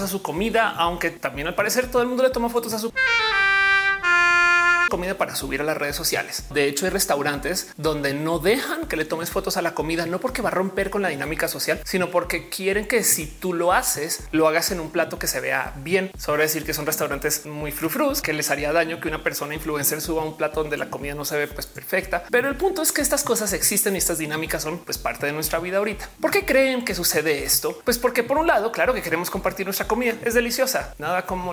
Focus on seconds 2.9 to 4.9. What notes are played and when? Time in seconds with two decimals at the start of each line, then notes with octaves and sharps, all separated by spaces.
2.96 C5
3.07 A#4
3.19 A4
3.31 G4
4.03 F4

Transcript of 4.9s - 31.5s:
comida para subir a las redes sociales. De hecho, hay restaurantes donde no dejan que le tomes fotos a la comida, no porque va a romper con la dinámica social, sino porque quieren que si tú lo haces, lo hagas en un plato que se vea bien. Sobre decir que son restaurantes muy frufrus, que les haría daño que una persona influencer suba un plato donde la comida no se ve pues perfecta. Pero el punto es que estas cosas existen y estas dinámicas son pues parte de nuestra vida ahorita. ¿Por qué creen que sucede esto? Pues porque por un lado, claro que queremos compartir nuestra comida, es deliciosa, nada como